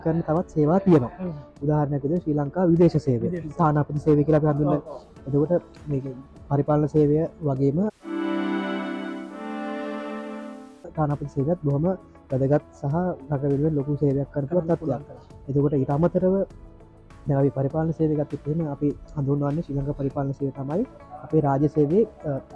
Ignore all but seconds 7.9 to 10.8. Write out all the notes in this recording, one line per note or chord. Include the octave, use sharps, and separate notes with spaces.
G3 C4 D4 E4 F#5
A3 C4 D4